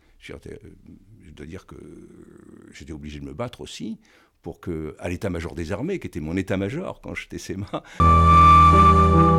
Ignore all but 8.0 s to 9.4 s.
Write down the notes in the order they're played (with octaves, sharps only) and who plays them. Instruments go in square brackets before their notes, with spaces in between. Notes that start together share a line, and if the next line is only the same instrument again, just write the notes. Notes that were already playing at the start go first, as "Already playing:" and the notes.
Already playing: [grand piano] E1 E2 [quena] D6
[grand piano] D3
G3
E3